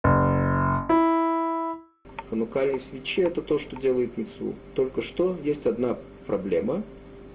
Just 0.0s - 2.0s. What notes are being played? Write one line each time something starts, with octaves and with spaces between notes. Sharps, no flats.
F#1
E4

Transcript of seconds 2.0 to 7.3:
ханукальной свечи это то, что делает мецву. Только что есть одна проблема,